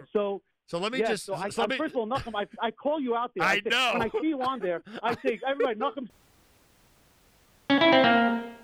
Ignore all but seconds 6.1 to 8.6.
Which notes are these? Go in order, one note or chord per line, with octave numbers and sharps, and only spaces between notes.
C#4
E4
C4
A#3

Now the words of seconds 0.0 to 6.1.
so. So let me yes, just- So I, so I- me- first of all, Nachum, I, I call you out there. I say- know. When I see you on there, I say, everybody, Nachum